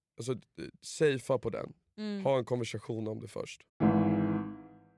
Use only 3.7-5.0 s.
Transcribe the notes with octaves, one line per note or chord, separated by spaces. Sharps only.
G#1 G#2 E3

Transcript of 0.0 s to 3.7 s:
alltså safea på den. Mm. Ha en konversation om det först.